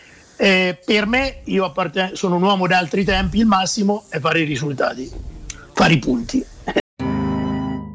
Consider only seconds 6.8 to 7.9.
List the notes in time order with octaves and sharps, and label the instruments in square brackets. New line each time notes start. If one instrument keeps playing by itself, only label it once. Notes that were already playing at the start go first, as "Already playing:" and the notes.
[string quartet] D#2 G#2 B5 [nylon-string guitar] C3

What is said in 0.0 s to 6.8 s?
Eh, per me, io apparten- sono un uomo d'altri tempi, il massimo è fare i risultati, fare i punti.